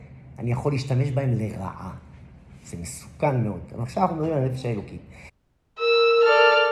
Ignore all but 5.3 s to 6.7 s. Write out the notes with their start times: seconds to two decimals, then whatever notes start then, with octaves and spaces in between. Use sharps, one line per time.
5.80 A#4 E6
6.24 A4 D5 F6